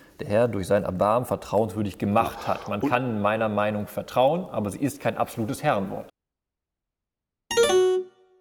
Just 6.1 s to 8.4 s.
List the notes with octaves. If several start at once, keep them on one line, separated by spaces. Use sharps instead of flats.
A#5
A#4
D5
F#4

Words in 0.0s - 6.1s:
der Herr durch sein Erbarmen vertrauenswürdig gemacht hat. Man und kann meiner Meinung vertrauen, aber sie ist kein absolutes Herrenwort.